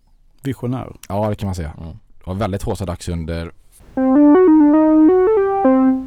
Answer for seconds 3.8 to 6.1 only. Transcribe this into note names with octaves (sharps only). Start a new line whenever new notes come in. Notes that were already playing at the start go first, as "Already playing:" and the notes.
C4
D4
F#4
D#4
D4
D#4
F#4
A4
G4
C4